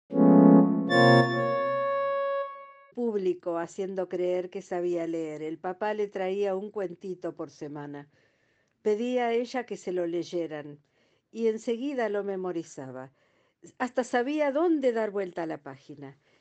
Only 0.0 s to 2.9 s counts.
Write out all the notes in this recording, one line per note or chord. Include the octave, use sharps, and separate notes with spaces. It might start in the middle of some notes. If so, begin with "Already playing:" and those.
F3 G#3 A3 B3 C#4
C3 A#3 C4 F4 C#5 A6
C#5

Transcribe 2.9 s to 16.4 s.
público haciendo creer que sabía leer. El papá le traía un cuentito por semana. Pedía a ella que se lo leyeran y enseguida lo memorizaba. Hasta sabía dónde dar vuelta a la página